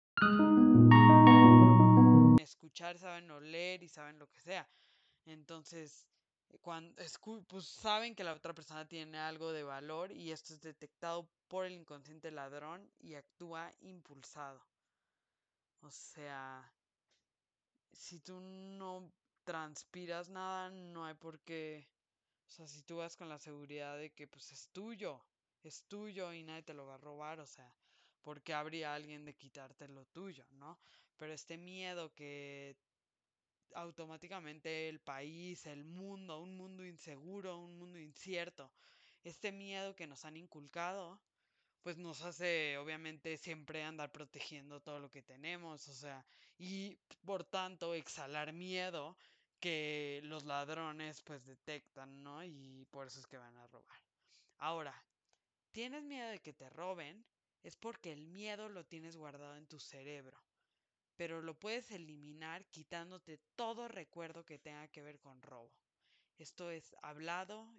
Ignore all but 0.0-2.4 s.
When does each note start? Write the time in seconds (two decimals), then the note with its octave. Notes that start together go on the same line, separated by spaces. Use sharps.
0.17 F6
0.22 G#3 D#6 F#6
0.39 D#4
0.57 B3
0.75 A#2
0.91 G#3 A#5 C#6
1.09 D#4
1.27 B3 A#5 C#6
1.45 A#2
1.62 F#3
1.80 D#4
1.97 B3
2.14 D#3